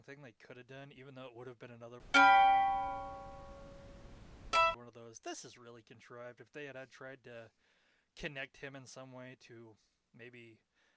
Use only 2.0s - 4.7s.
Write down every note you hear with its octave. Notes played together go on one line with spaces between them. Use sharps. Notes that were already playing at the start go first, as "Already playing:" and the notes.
C#4 G5 B5
E5 B5